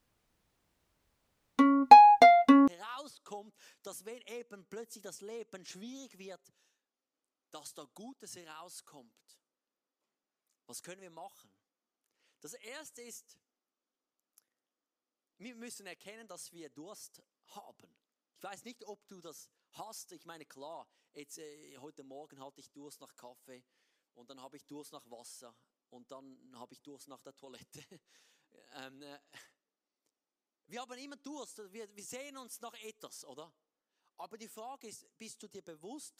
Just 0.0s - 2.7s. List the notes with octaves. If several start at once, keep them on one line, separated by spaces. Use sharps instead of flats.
C#4
G#5
F5
C#4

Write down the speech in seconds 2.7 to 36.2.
herauskommt, dass wenn eben plötzlich das Leben schwierig wird, dass da Gutes herauskommt. Was können wir machen? Das erste ist, wir müssen erkennen, dass wir Durst haben. Ich weiß nicht, ob du das hast. Ich meine, klar, jetzt, äh, heute Morgen hatte ich Durst nach Kaffee und dann habe ich Durst nach Wasser und dann habe ich Durst nach der Toilette. ähm, äh, wir haben immer Durst, wir, wir sehen uns nach etwas, oder? Aber die Frage ist, bist du dir bewusst,